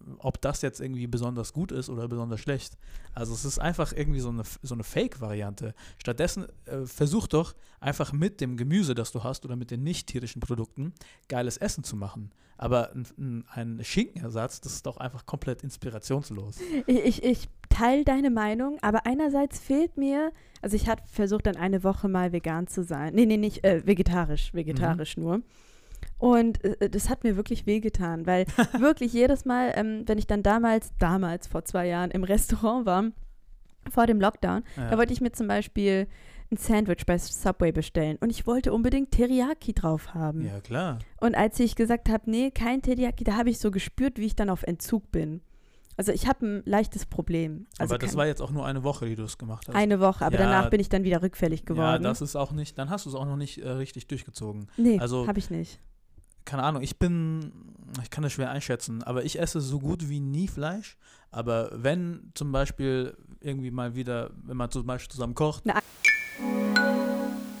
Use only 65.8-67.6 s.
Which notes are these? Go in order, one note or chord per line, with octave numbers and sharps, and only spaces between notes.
A6 C#7 D7
G#3 B3 C#4
F#6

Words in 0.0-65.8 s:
ob das jetzt irgendwie besonders gut ist oder besonders schlecht. Also es ist einfach irgendwie so eine, so eine Fake-Variante. Stattdessen äh, versuch doch einfach mit dem Gemüse, das du hast oder mit den nicht tierischen Produkten geiles Essen zu machen. Aber ein, ein, ein Schinkenersatz, das ist doch einfach komplett inspirationslos. Ich, ich, ich teile deine Meinung, aber einerseits fehlt mir, also ich habe versucht dann eine Woche mal vegan zu sein. Nee, nee, nicht äh, vegetarisch, vegetarisch nur. Und äh, das hat mir wirklich wehgetan, weil wirklich jedes Mal, ähm, wenn ich dann damals, damals vor zwei Jahren im Restaurant war, vor dem Lockdown, Ja. da wollte ich mir zum Beispiel ein Sandwich bei Subway bestellen und ich wollte unbedingt Teriyaki drauf haben. Ja, klar. Und als ich gesagt habe, nee, kein Teriyaki, da habe ich so gespürt, wie ich dann auf Entzug bin. Also ich habe ein leichtes Problem. Also aber das war jetzt auch nur eine Woche, die du es gemacht hast. eine Woche, aber Ja, danach bin ich dann wieder rückfällig ja, geworden. das ist auch nicht, dann hast du es auch noch nicht äh, richtig durchgezogen. nee, also- habe ich nicht. Keine Ahnung, ich bin, ich kann das schwer einschätzen, aber ich esse so gut wie nie Fleisch. Aber wenn zum Beispiel irgendwie mal wieder, wenn man zum Beispiel zusammen kocht Eine oder